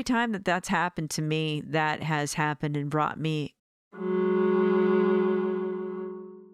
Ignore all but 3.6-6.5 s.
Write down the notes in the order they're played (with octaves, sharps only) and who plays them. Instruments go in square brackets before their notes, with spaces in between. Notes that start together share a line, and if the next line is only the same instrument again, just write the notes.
[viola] F#3 G#3